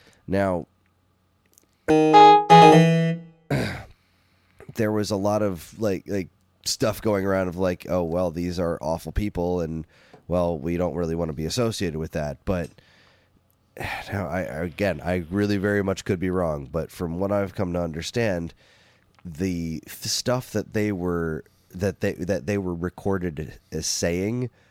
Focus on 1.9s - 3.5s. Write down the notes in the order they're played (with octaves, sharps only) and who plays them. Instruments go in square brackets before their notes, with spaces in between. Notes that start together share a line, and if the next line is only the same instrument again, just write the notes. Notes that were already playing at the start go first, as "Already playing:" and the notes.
Already playing: [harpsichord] D#3
[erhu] G#4
[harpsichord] E3 [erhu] G#4
[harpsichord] D#3
E3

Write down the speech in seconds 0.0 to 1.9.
now